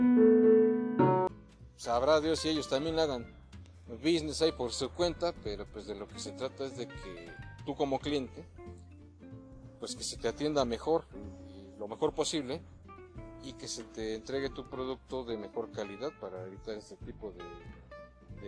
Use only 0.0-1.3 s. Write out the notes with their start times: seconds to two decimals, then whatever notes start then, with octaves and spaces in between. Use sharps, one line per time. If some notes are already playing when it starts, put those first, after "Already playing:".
Already playing: B3
0.17 A3
0.43 A3
0.99 F#3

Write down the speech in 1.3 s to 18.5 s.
sabrá Dios si ellos también hagan business ahí por su cuenta, pero pues de lo que se trata es de que tú como cliente, pues que se te atienda mejor lo mejor posible y que se te entregue tu producto de mejor calidad para evitar este tipo de,